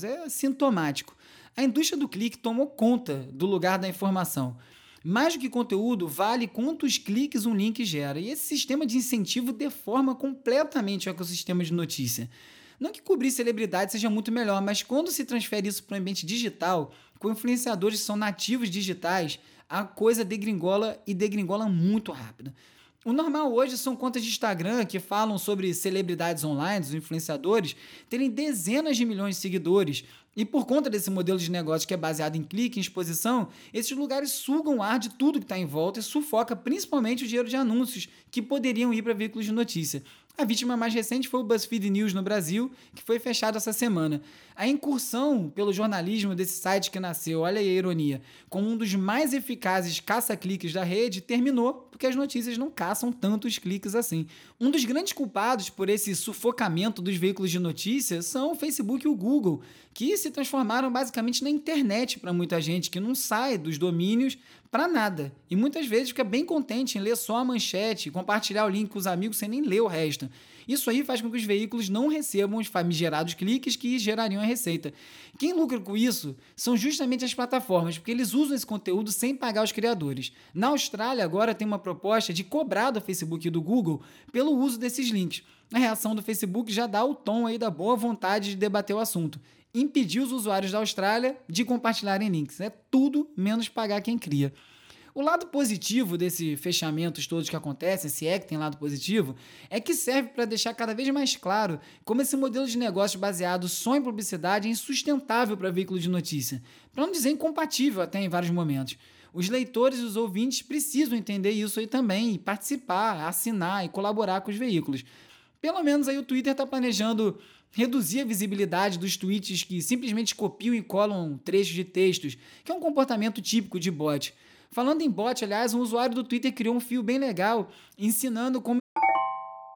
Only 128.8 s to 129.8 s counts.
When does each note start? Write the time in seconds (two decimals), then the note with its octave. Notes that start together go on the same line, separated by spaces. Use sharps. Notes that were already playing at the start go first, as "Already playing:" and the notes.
128.96 A5
129.03 G5
129.09 E5
129.15 C6